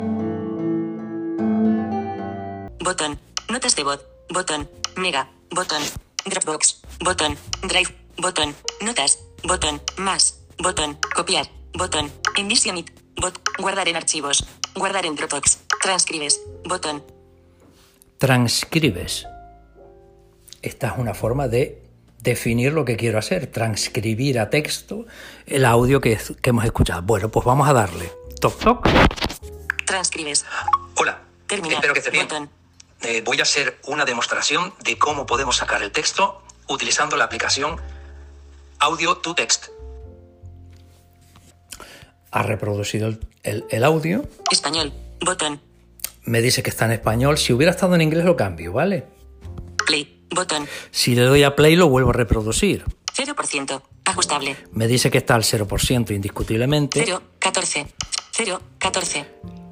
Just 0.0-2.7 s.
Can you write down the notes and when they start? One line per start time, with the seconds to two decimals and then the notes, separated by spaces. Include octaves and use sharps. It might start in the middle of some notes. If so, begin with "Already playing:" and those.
Already playing: G2 A3
0.19 E3
0.59 E3
0.99 E3
1.38 G2 A3
1.65 B3
1.78 G2
1.92 G4
2.18 G2